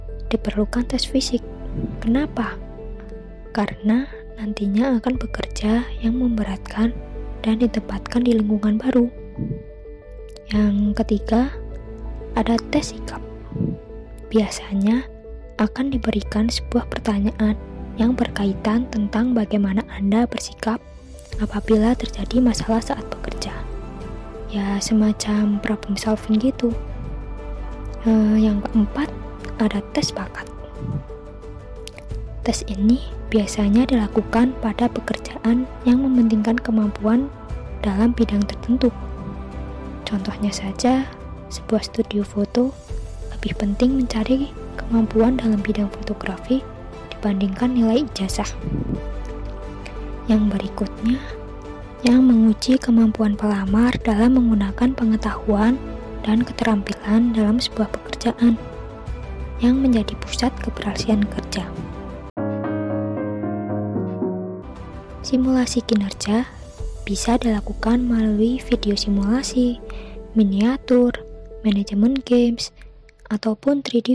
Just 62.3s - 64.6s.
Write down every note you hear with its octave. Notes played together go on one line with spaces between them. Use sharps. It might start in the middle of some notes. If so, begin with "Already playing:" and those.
G#2 C#4
G#2 D#4
G#2 C#5
G#2 C5
G#2 F4
G#2 C5
F#3 A#4
F#3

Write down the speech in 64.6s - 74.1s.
Simulasi kinerja bisa dilakukan melalui video simulasi, miniatur, manajemen games, ataupun 3D